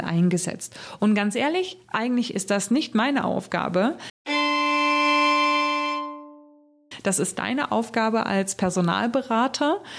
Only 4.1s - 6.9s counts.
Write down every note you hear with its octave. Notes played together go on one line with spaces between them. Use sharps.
D4 C6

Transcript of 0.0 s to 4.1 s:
eingesetzt. Und ganz ehrlich, eigentlich ist das nicht meine Aufgabe.